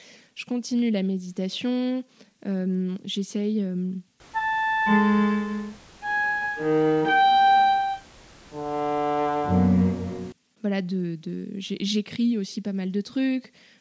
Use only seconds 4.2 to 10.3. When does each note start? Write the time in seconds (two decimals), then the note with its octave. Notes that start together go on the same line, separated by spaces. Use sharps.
4.35 A5
4.84 G#3 A4
6.04 G#5
6.59 D#3
7.08 G5
8.53 D3
9.44 F#2 B2 A#3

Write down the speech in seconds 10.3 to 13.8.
voilà, de, de- j'écris aussi pas mal de trucs